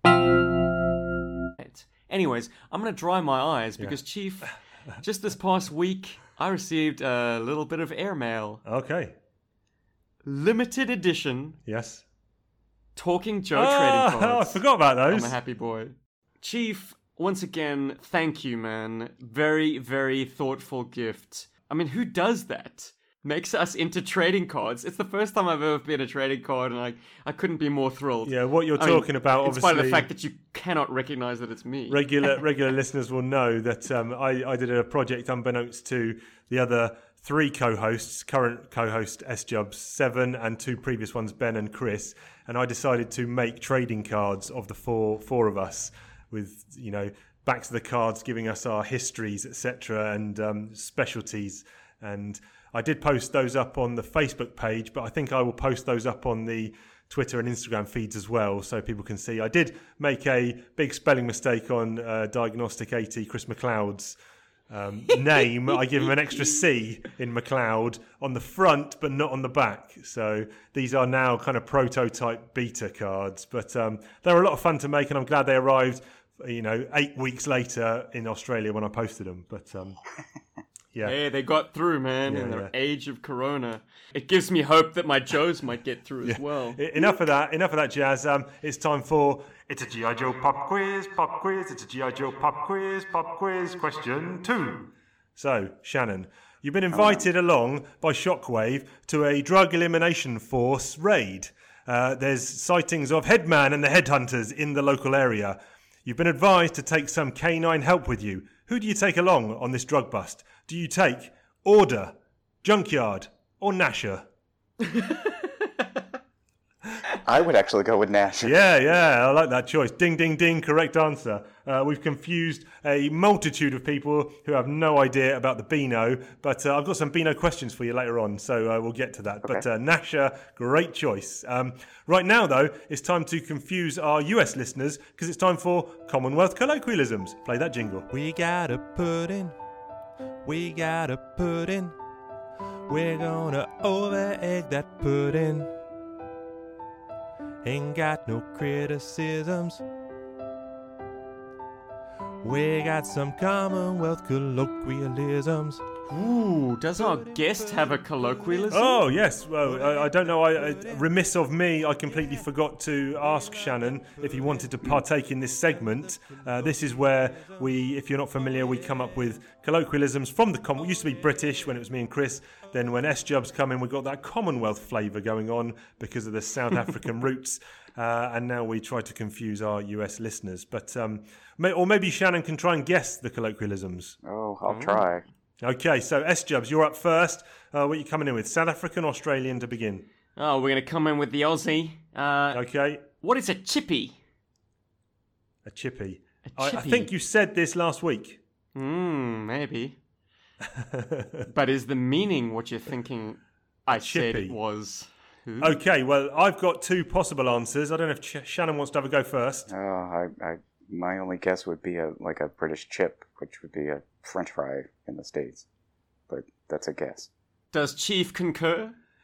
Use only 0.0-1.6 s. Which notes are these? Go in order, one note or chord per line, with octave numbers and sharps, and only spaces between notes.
B1 F3 C4 E5 F6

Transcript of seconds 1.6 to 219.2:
it. Anyways, I'm gonna dry my eyes because Chief, just this past week, I received a little bit of airmail, okay, limited edition, yes. Talking Joe Oh, trading I forgot about those. I'm a happy boy. Chief, once again, thank you, man. Very, very thoughtful gift. I mean, who does that? Makes us into trading cards. It's the first time I've ever been a trading card, and I, I couldn't be more thrilled. Yeah, what you're I mean, talking about, in spite of the fact that you cannot recognize that it's me. regular regular listeners will know that um, I, I did a project unbeknownst to the other three co-hosts, current co-host S Jubs seven and two previous ones, Ben and Chris, and I decided to make trading cards of the four four of us with you know backs of the cards giving us our histories etc and um, specialties and I did post those up on the Facebook page, but I think I will post those up on the Twitter and Instagram feeds as well, so people can see. I did make a big spelling mistake on uh, Diagnostic 80, Chris McLeod's Um, name, I give him an extra C in McLeod on the front, but not on the back. So these are now kind of prototype beta cards, but um, they're a lot of fun to make, and I'm glad they arrived. You know, eight weeks later in Australia when I posted them. But um, yeah, Hey, they got through, man, in the yeah. age of Corona. It gives me hope that my Joes might get through as well. Enough of that. Enough of that jazz. Um, it's time for it's a GI Joe pop quiz. Pop quiz. It's a GI Joe pop quiz. Pop quiz. Question two. So, Shannon, you've been invited along by Shockwave to a drug elimination force raid. Uh, there's sightings of Headman and the Headhunters in the local area. You've been advised to take some canine help with you. Who do you take along on this drug bust? Do you take Order, Junkyard, or Nasher? I would actually go with Nash. Yeah, yeah, I like that choice. Ding, ding, ding, correct answer. Uh, we've confused a multitude of people who have no idea about the Beano, but uh, I've got some Beano questions for you later on, so uh, we'll get to that. But uh, Nasha, great choice. Um, right now, though, it's time to confuse our US listeners because it's time for Commonwealth colloquialisms. Play that jingle. We gotta put in, we gotta put in. We're gonna over egg that pudding. Ain't got no criticisms. We got some Commonwealth colloquialisms. Ooh, does our guest have a colloquialism? Oh yes, well I, I don't know. I, I remiss of me. I completely forgot to ask Shannon if he wanted to partake in this segment. Uh, this is where we, if you're not familiar, we come up with colloquialisms from the com. It used to be British when it was me and Chris. Then when S Jubs come in, we got that Commonwealth flavour going on because of the South African roots. Uh, and now we try to confuse our US listeners. But um, may, or maybe Shannon can try and guess the colloquialisms. Oh, I'll try. Okay, so S Jubs, you're up first. Uh, what are you coming in with? South African, Australian to begin. Oh, we're gonna come in with the Aussie. Uh, Okay, What is a chippy? a chippy. A I, I think you said this last week. Hmm, maybe. but is the meaning what you're thinking I said Chippy. it was? Who? Okay, well, I've got two possible answers. I don't know if Ch- Shannon wants to have a go first. Oh, I, I, my only guess would be a like a British chip, which would be a French fry in the states. But that's a guess. Does Chief concur?